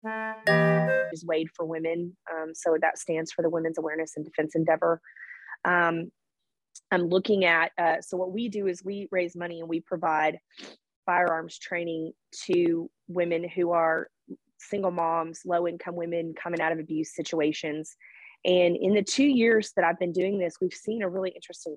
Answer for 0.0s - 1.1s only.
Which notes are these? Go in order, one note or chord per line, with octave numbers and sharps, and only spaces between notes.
A3
E3 A#3 G4 D#5 A#6
C5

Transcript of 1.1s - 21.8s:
is wade for women um, so that stands for the women's awareness and defense endeavor um, I'm looking at, uh, so what we do is we raise money and we provide firearms training to women who are single moms, low income women coming out of abuse situations. And in the two years that I've been doing this, we've seen a really interesting